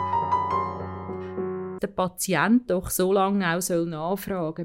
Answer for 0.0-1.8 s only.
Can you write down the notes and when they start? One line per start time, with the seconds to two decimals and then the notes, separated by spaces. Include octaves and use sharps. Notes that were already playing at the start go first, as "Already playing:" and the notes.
Already playing: F#2 B5
0.13 A#5
0.22 F#2
0.32 B5
0.51 F#2 C6
0.80 F#2
1.09 F#3
1.37 F#3